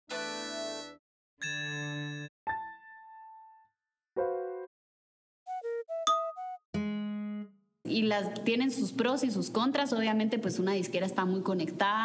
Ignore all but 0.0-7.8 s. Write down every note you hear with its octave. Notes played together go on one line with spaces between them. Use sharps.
E2 A3 D4 B4 D5 E5 A5
D3 G#6 A6 E7
A5 A6
F#4 B4 C5 F5
F#5
A#4
E5
E5 D#6
F#5
G#3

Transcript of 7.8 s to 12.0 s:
Y las tienen sus pros y sus contras, obviamente pues una disquera está muy conectada